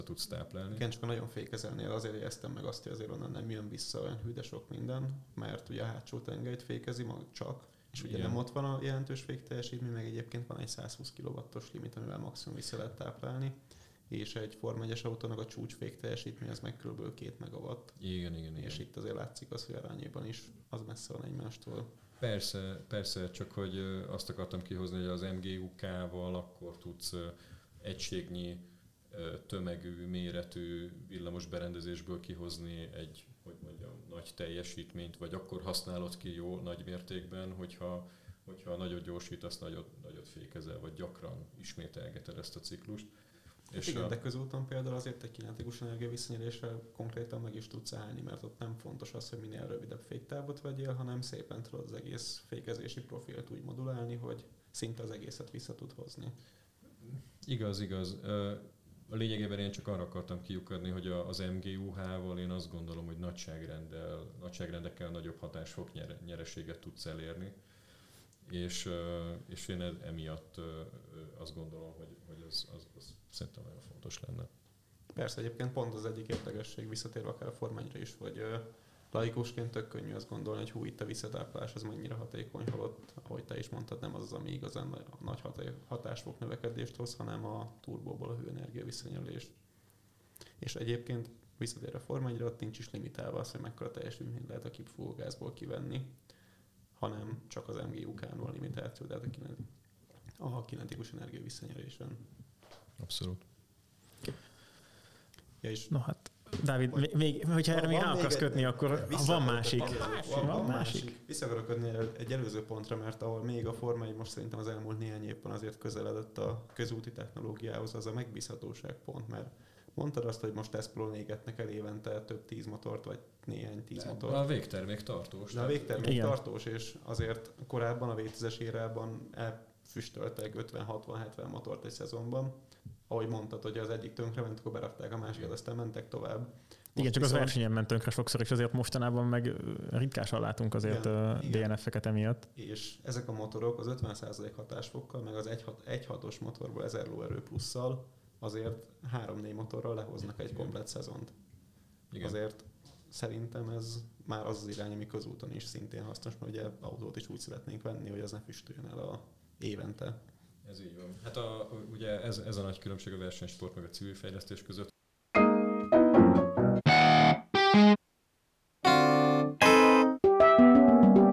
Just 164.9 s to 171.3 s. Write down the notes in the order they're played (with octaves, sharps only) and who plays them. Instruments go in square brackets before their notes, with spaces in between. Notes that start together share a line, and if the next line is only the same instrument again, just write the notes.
[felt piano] G#3 A#3 D#4 D#6 C7 D#7
B3 D#4 E4 D#5
F#2 A2 F3 A#3 C4 C#4
C#5
C2 B2
[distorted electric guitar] D#2 F#5
G4
G#3
[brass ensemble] D3 C4 D5 [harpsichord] F4 F#4
[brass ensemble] C4 D#4 [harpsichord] A4 D#5 [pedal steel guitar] B4 C5 G#5
[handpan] G4
E5
B3
C#4
A#3
G3
G4